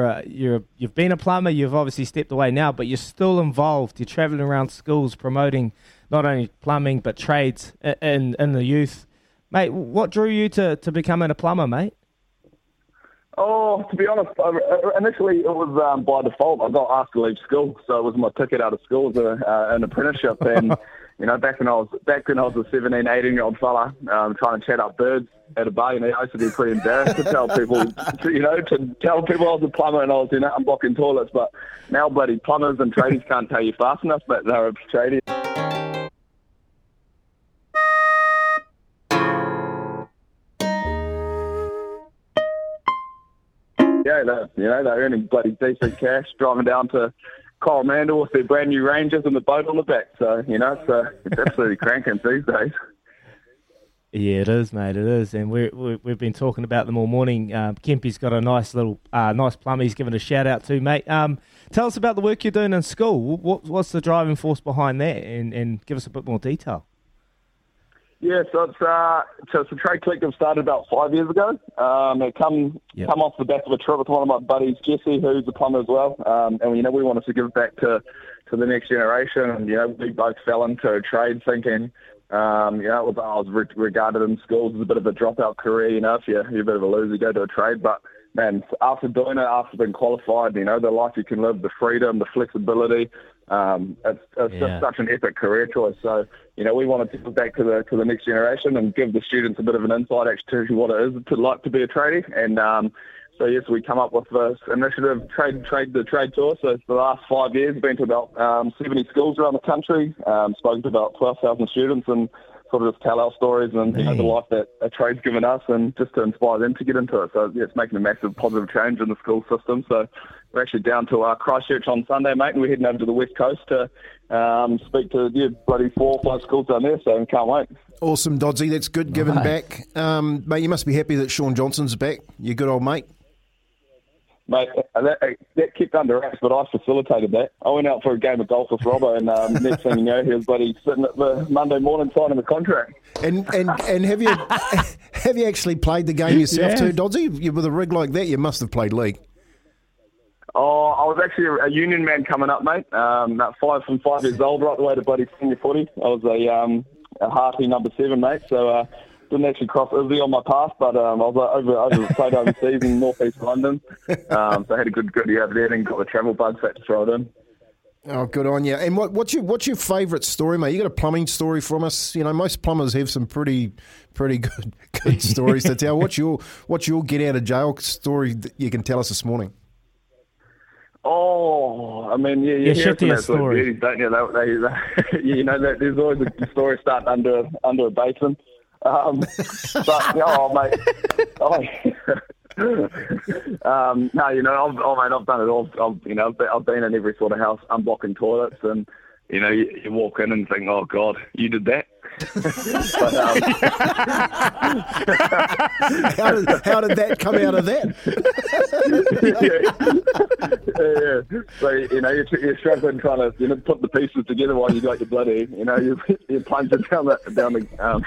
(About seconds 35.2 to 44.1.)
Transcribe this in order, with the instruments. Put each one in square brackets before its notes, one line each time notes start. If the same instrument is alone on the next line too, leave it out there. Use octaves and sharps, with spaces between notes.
[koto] C4 C#4 G4
A#4
D#3 C#4
G4 A5
C5
[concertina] D#5
[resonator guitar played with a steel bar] A2 C#3 F3
[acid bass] G3 [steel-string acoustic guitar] D#4 [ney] D#5
[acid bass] D#2 [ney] G#4
[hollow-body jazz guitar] D#5
C6
C#4 E4 F4 D#5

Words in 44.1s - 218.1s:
yeah, they're, you know, they're earning bloody decent cash, driving down to Coromandel with their brand new Rangers and the boat on the back. So, you know, it's, uh, it's absolutely cranking these days. Yeah, it is, mate. It is, and we we've been talking about them all morning. Um, Kempy's got a nice little, uh, nice plumber. He's given a shout out to, mate. Um, tell us about the work you're doing in school. What what's the driving force behind that, and and give us a bit more detail. Yeah, so it's uh, so it's a trade collective started about five years ago. Um, it come Yep. come off the back of a trip with one of my buddies, Jesse, who's a plumber as well. Um, and you know we wanted to give back to to the next generation. And you know we both fell into trade thinking, um, you know, I was re- regarded in schools as a bit of a dropout career. You know, if you're, you're a bit of a loser, go to a trade. But man, after doing it, after being qualified, you know, the life you can live, the freedom, the flexibility. Um, it's it's Yeah. just such an epic career choice. So, you know, we wanted to give back to the to the next generation and give the students a bit of an insight actually to what it is to like to be a tradie. And um, so yes, we come up with this initiative, trade trade the trade tour. So for the last five years, we've been to about um, 70 schools around the country, um, spoken to about 12,000 students, and sort of just tell our stories and you know, the life that a trade's given us, and just to inspire them to get into it. So yeah, it's making a massive positive change in the school system. So we're actually down to uh, Christchurch on Sunday, mate, and we're heading over to the west coast to um, speak to yeah, bloody four or five schools down there. So can't wait. Awesome, Dodsy. That's good giving Right. back. Um, mate, you must be happy that Shaun Johnson's back. Your good old mate. Mate, uh, that, uh, that kept under wraps, but I facilitated that. I went out for a game of golf with Robbo, and um, next thing you know, he was bloody sitting at the Monday morning signing the contract. And and, and have you have you actually played the game yourself too, Dodsy? You, with a rig like that, you must have played league. Oh, I was actually a union man coming up, mate. Um, about five from five years old, right the way to bloody senior footy. I was a um, a number seven, mate. So uh, didn't actually cross Izzy on my path, but um, I was uh, over over played overseas in northeast London. Um, so I had a good good year over there, and got the travel bug, so I had to throw it in. Oh, good on you. And what, what's your what's your favourite story, mate? You got a plumbing story from us? You know, most plumbers have some pretty pretty good good stories to tell. What's your what's your get out of jail story that you can tell us this morning? Oh, I mean, yeah, you Yeah, hear shift some your story. beauties, don't you? They, they, they, you know, there's always a story starting under under a basin. Um, but oh, mate, oh, um, no, you know, I've, oh, mate, I've done it all. I've, you know, I've been in every sort of house unblocking toilets, and you know, you, you walk in and think, oh God, you did that. But, um, How did, how did that come out of that? yeah, yeah. So you know you're, you're struggling trying to you know put the pieces together while you got your bloody you know you you punch it down the down the um,